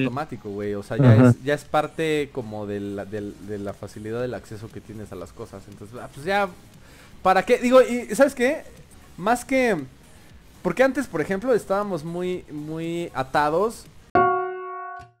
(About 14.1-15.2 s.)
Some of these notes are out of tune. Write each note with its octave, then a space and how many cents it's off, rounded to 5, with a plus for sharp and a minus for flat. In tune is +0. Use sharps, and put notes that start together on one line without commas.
F#4 +0 F5 +20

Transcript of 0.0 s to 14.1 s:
automático, güey. O sea, ya es, ya es parte como de la, del- de la facilidad del acceso que tienes a las cosas. Entonces, ah, pues ya. ¿Para qué? Digo, y ¿sabes qué? Más que. Porque antes, por ejemplo, estábamos muy, muy atados